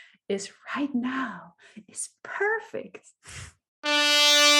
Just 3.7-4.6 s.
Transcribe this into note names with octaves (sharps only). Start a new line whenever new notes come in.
D4